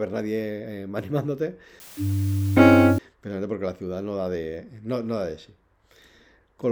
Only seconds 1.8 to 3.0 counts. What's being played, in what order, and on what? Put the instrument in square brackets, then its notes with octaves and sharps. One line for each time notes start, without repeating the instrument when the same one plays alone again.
[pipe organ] G2
[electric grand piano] C4 [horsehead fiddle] C#4 [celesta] E4 G#4 D#5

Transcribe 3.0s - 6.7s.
precisamente porque la ciudad no da de, no da de sí. Con